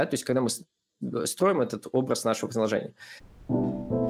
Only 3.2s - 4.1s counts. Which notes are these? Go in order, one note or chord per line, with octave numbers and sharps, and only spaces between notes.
C2 B2 G3 D4
B2 A3 C4 E4